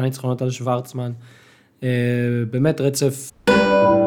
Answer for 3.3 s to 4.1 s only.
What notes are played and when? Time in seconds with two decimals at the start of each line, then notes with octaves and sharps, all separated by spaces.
3.47 G3 B4
3.65 D4
3.82 A2